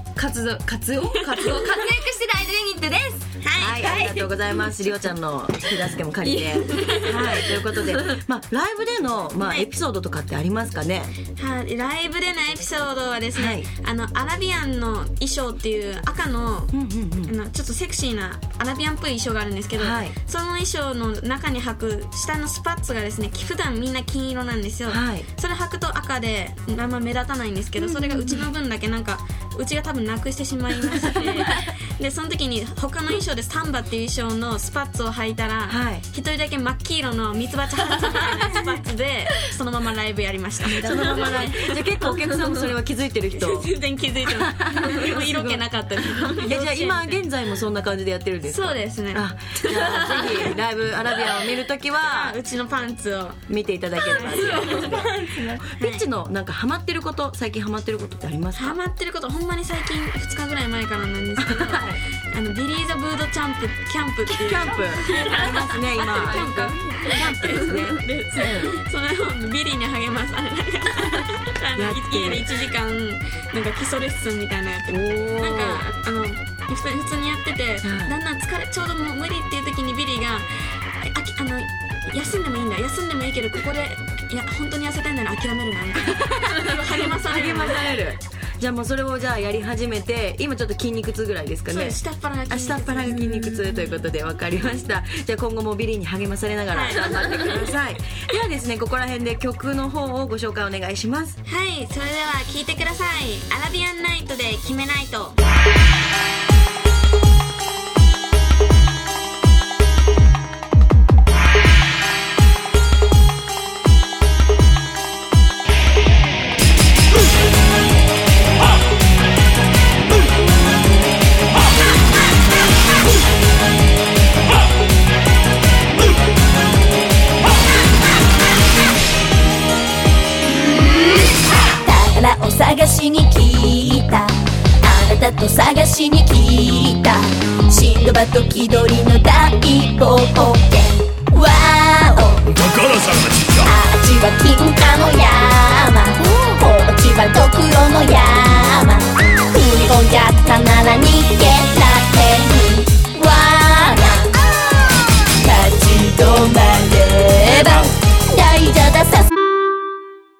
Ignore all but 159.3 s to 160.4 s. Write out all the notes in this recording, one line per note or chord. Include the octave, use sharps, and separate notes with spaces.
E4
G4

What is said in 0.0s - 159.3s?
活動活動？活動活躍してるアイドルユニットですはい、ありがとうございます。りおちゃんの手助けも借りて。はい、ということで、まあ、ライブでの、まあ、エピソードとかってありますかね？はい、ライブでのエピソードはですね、はいあのアラビアンの衣装っていう赤の,、うんうんうん。あのちょっとセクシーなアラビアンっぽい衣装があるんですけど、はいその衣装の中に履く下のスパッツがですね普段みんな金色なんですよ、はいそれ履くと赤であんま目立たないんですけど、それがうちの分だけなんかうちが多分なくしてしまいましてでその時に他の衣装でサンバっていう衣装のスパッツを履いたらはい一、人だけ真っ黄色のミツバチハットみたいなスパッツでそのままライブやりました そのままライブ。じゃあ、結構お客さんもそれは気づいてる人。全然気づいてないでも色気なかったですえ、じゃあ、今現在もそんな感じでやってるんですか？そうですねあ、じゃあ、ぜひライブアラビアを見るときは うちのパンツを見ていただければ。ピッチのなんかハマってること、最近ハマってることってありますか？ハマってることほんまに最近2日ぐらい前からなんですけど、 あのビリー・ザ・ブード・チャンプキャンプっていうキャンプ。ありますね今。キャンプ。キャンプですね。でそのビリーに励ます。あれなんか家で1時間 なんか基礎レッスンみたいなのやっておおなんかあの普通にやってて、はい。だんだん疲れちょうどもう無理っていう時にビリーがああきあの休んでもいいんだ。休んでもいいけどここでいや本当に痩せたいなら諦めるなみたいな。励まされるじゃあもうそれをじゃあやり始めて今ちょっと筋肉痛ぐらいですかね。下っ腹があ下っ腹が筋肉痛ということで分かりました。じゃあ今後もビリーに励まされながら頑張ってください、ではですねここら辺で曲の方をご紹介お願いします。はい。それでは聴いてください「アラビアンナイト」で「決めないと」シンドバッド気取りの大冒険わーお。だからさんがちっちゃあっちは金貨の山